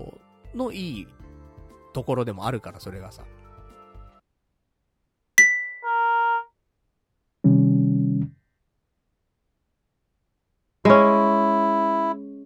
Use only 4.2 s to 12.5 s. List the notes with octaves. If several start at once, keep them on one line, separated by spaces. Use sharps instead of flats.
B6
A#4
C3 D#3 G3 C#4
G#3 C#4 E4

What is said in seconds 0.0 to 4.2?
のいいところでもあるから、それがさ。